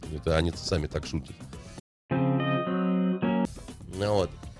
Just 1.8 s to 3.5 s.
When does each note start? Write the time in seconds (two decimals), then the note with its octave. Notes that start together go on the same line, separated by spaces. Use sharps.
2.11 C#3 F3 C4
2.40 D#5
2.67 F#3 C4
3.22 F#3 A#3 C#4